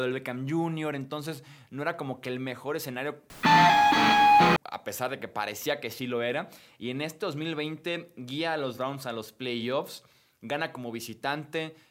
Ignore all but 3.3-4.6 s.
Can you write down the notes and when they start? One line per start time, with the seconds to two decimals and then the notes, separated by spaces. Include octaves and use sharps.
3.45 E3 B3 D4 A5
3.58 F5
3.69 G#5
3.92 B2 A3 D4 G#5
4.40 F3 G#3 B3